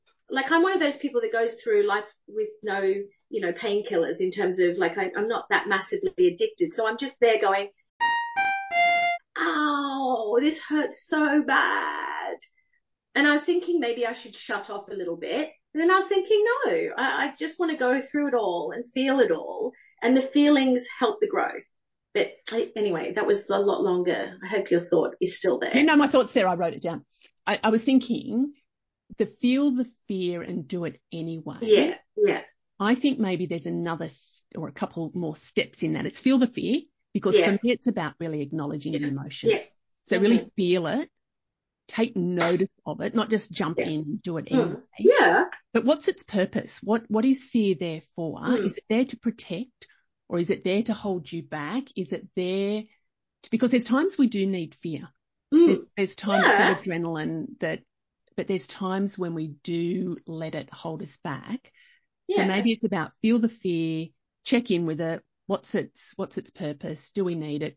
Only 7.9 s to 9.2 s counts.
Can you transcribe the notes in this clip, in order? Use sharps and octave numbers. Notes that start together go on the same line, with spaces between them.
A#5
G5
F5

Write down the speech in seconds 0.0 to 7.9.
like, I'm one of those people that goes through life with no, you know, painkillers in terms of like, I, I'm not that massively addicted. So I'm just there going,